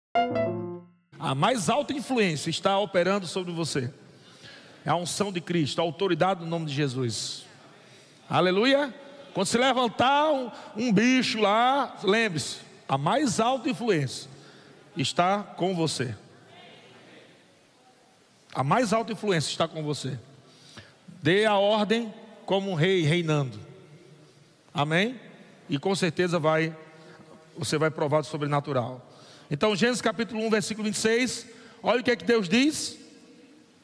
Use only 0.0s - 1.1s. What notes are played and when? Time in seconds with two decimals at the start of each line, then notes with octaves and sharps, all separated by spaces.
0.15 B3 F5
0.30 A2
0.35 E5
0.46 F3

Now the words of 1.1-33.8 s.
A mais alta influência está operando sobre você. É a unção de Cristo, a autoridade no nome de Jesus. Aleluia. Quando se levantar um, um bicho lá, lembre-se, a mais alta influência está com você. A mais alta influência está com você. Dê a ordem como um rei reinando. Amém? E com certeza vai você vai provar do sobrenatural. Então, Gênesis capítulo 1, versículo 26, olha o que é que Deus diz.